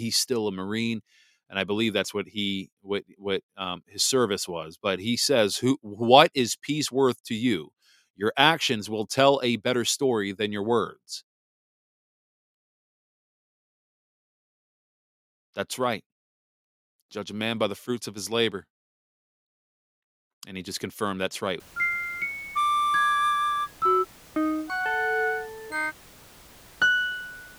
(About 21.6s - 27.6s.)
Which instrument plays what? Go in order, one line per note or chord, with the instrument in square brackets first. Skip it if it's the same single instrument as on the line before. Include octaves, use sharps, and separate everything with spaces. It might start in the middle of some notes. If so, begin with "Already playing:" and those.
[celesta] F6 C7
C#7
[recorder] D6
[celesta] G#6
F#4 E6
[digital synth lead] D#4
[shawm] F#5 [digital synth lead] C#6
[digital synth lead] A4
[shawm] D#4 [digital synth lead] C7
[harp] F#6